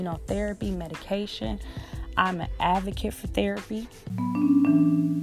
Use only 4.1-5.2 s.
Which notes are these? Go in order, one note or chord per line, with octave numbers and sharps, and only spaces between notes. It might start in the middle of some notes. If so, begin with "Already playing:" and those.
Already playing: A2 F#3
B3
D4
C#4
E3 D4